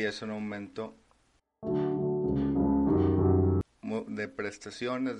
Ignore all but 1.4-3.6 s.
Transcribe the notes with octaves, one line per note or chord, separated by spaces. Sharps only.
D3 F#3 A3
D3 F#3 A3
C#2 C#3 F3
C#2 C#3 F3
F#2 D#3 G3
F#2 D#3 G3